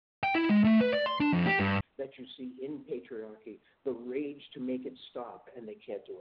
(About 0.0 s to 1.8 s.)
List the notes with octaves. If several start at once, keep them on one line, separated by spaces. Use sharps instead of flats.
G5
E4
G#3
A3
B4
D5
C6
D4
F2
G4
G2